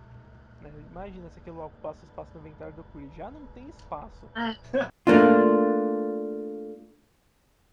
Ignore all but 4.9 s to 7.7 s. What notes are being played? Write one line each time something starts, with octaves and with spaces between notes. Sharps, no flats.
A3 A#3 D4 F4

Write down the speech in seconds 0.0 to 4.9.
Né, Imagina se aquilo lá ocupasse o espaço no inventário do Chris. Já não tem espaço.